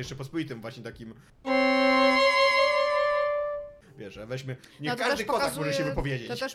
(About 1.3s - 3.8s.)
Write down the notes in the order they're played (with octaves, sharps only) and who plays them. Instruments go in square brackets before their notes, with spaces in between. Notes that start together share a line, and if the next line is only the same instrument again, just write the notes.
[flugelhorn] C4 [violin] C#5 C6
[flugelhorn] D5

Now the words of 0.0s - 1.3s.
jeszcze pospolitym właśnie takim,